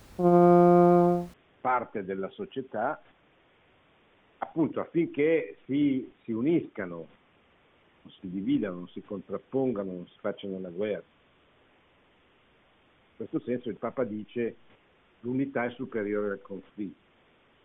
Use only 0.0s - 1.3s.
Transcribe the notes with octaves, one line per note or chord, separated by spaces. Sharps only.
F3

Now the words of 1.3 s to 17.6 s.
parte della società, appunto affinché si, si uniscano, non si dividano, non si contrappongano, non si facciano la guerra. In questo senso il Papa dice l'unità è superiore al conflitto.